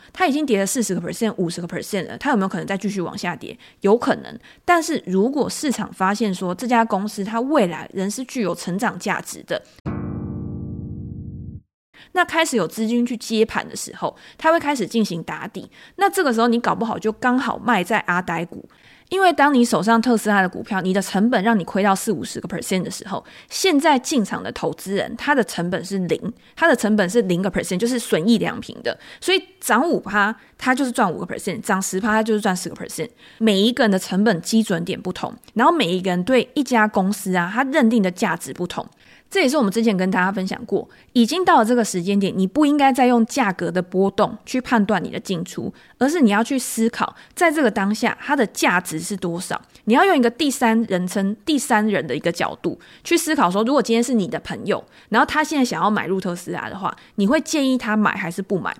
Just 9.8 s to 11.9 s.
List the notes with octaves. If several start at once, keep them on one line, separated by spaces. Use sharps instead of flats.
F1 D2 G2 A#2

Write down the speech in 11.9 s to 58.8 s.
那开始有资金去接盘的时候，它会开始进行打底。那这个时候你搞不好就刚好卖在阿呆股。因为当你手上特斯拉的股票，你的成本让你亏到四五十个 percent 的时候，现在进场的投资人他的成本是零，他的成本是零个 percent，就是损益两平的。所以涨五趴，他就是赚五个 percent；涨十趴，他就是赚十个 percent。每一个人的成本基准点不同，然后每一个人对一家公司啊，他认定的价值不同。这也是我们之前跟大家分享过，已经到了这个时间点，你不应该再用价格的波动去判断你的进出，而是你要去思考，在这个当下它的价值是多少。你要用一个第三人称、第三人的一个角度去思考，说如果今天是你的朋友，然后他现在想要买入特斯拉的话，你会建议他买还是不买？